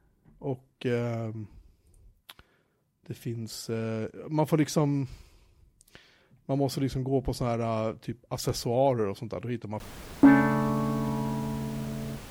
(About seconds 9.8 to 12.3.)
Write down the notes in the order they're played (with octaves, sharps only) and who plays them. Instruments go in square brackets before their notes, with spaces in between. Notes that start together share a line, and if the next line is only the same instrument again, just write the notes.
[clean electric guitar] C#3 A3 D4 [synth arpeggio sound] C#4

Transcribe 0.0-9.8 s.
och eh, det finns, eh, man får liksom, man måste liksom gå på sådana här typ accessoarer och sånt där. Då hittar man